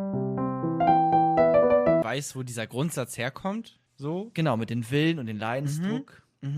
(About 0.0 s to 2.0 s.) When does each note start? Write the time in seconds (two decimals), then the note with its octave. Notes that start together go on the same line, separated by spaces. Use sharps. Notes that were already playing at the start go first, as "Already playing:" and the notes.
Already playing: G3
0.13 C3
0.37 C4
0.63 E3
0.80 F5
0.87 E3 G5
1.12 E3 G5
1.37 B3 E5
1.54 D5
1.62 B3
1.70 D5
1.86 E3 E5